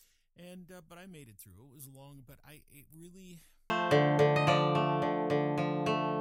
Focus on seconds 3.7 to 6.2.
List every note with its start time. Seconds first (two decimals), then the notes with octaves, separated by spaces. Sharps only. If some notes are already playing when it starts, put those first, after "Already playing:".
Already playing: F3 A3 C5
3.91 D3
4.19 D3
4.36 D#5
4.47 F3 D5
4.75 A3
5.02 D3
5.30 D3
5.58 F3
5.86 A3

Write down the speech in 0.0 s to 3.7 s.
And uh, but I made it through. It was long, but I it really.